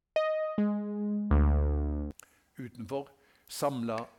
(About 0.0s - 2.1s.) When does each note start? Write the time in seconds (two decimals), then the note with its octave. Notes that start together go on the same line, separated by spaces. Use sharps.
0.16 D#5
0.58 G#3
1.31 D2